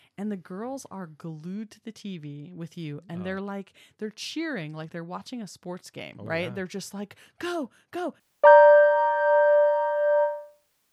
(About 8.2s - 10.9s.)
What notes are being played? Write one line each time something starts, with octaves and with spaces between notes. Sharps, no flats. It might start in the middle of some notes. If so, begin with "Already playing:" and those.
D5 A#5 G6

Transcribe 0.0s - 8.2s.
and the girls are glued to the TV with you and they're like they're cheering like they're watching a sports game, right? yeah. They're just like, "Go, go.